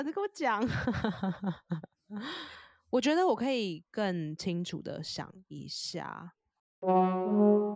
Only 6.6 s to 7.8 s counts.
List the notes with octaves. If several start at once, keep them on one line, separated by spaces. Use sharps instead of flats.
F#3
G#3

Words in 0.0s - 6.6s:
你跟我讲。我觉得我可以更清楚的想一下，